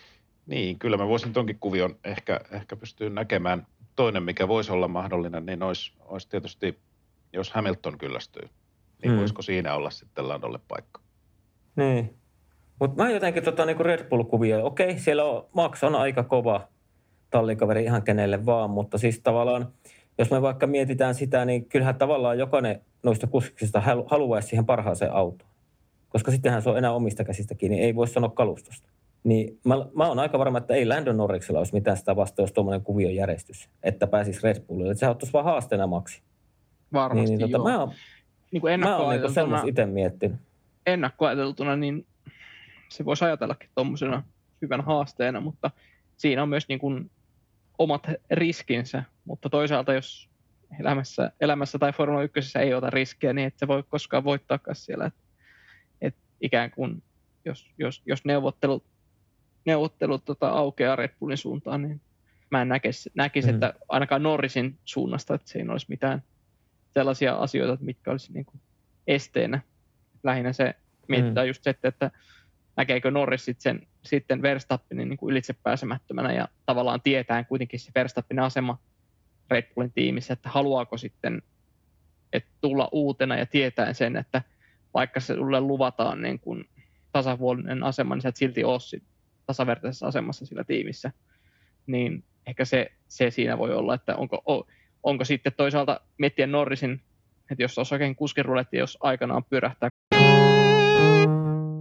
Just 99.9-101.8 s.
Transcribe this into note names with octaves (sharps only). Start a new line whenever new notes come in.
C#3 G3 G#4
D#3